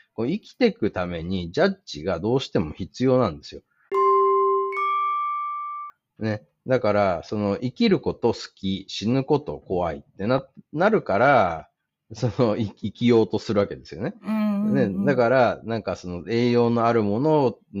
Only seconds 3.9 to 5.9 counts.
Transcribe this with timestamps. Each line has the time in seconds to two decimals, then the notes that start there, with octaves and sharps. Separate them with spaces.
3.92 G4 C6
4.72 D6 C#7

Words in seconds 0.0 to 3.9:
こう生きていくためにジャッジがどうしても必要なんですよ。